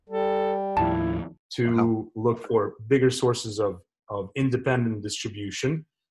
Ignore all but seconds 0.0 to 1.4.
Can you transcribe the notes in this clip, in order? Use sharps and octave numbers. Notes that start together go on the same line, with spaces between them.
G3 A4
D#2 A2 F3 E4 A5